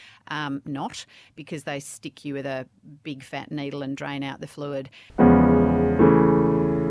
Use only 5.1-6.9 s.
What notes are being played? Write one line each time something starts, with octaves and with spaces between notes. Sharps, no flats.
E2 C#3 F3 G#3 B3
C#3 E3 A3